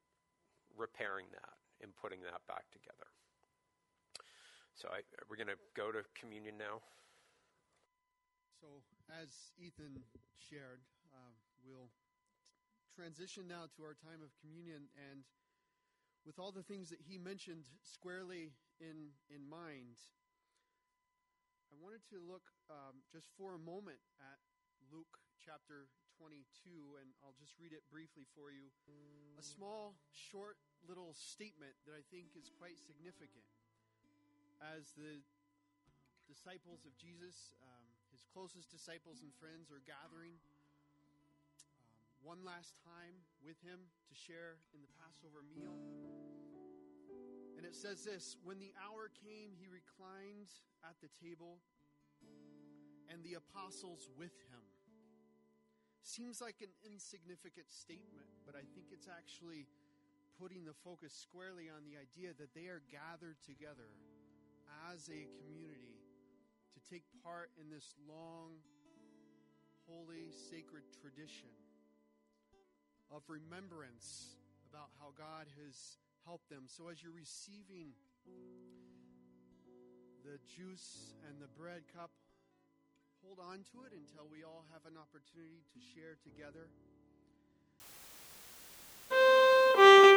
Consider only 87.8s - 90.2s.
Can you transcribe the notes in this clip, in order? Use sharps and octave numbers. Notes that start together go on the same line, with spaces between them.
C5
G4